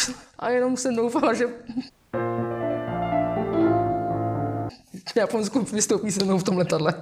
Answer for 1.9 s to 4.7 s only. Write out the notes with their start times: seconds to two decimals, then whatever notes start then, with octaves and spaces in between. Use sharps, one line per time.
2.13 A#2 C5
2.38 A#2
2.51 D5
2.60 D4 E5
2.70 D5
2.87 A#1 F5
3.02 F5
3.12 D4 E5
3.36 A3 G4
3.53 E4
3.60 A1 F4
3.86 A1
4.10 A1
4.35 D3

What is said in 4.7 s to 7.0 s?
v Japonsku vystoupí se mnou v tom letadle.